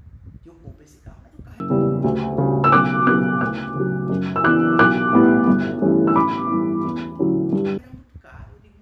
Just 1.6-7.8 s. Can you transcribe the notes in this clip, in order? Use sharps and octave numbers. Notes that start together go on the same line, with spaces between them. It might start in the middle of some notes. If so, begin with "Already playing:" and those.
Already playing: F#1 E6
E2 C#3 G3
D2
C#3 G3
E6
B1 D6 F#6
B2 F#3 D6 F#6
D2 D6 F#6
C#3 F#3
F#2
E6
E3 B3 D4 D6 F#6
B1 D6 F#6
A2 G3 B3 E4
G1
G2 E3 A3 C#4
E6
A1 B5 D6
G2 E3 B3 E4
E2
D3 F#3 C#4 E4
G2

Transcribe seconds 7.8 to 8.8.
era muito caro. Eu digo,